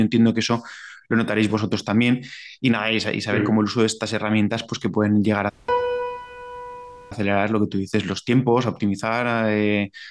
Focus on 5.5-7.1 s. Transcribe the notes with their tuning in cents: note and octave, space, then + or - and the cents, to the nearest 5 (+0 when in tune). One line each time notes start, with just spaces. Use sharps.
B4 -10